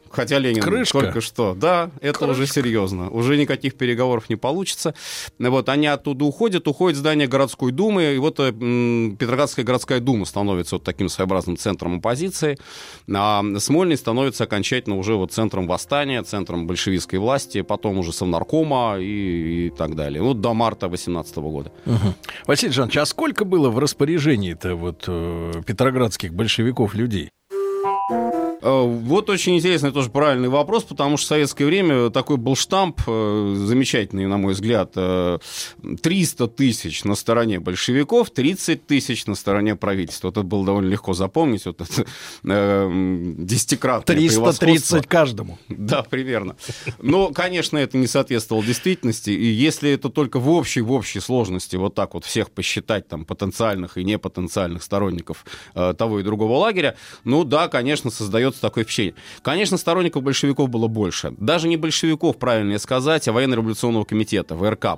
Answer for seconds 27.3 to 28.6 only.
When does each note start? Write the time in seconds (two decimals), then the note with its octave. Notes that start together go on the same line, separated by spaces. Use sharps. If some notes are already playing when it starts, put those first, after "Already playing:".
27.52 G4
27.84 G5 B5
28.09 A#3 F4 B4 F5
28.32 E4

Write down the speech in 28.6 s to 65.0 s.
Э, Вот очень интересный тоже правильный вопрос, потому что советское время такой был штамп, э, замечательный, на мой взгляд, 300 тысяч на стороне большевиков, 30 тысяч на стороне правительства. Вот это было довольно легко запомнить, вот это десятикратное 330 каждому. Да, примерно. Но, конечно, это не соответствовало действительности, и если это только в общей, в общей сложности вот так вот всех посчитать, там, потенциальных и непотенциальных сторонников того и другого лагеря, ну да, конечно, создается такое впечатление. Конечно, сторонников большевиков было больше. Даже не большевиков, правильнее сказать, а военно-революционного комитета, ВРК.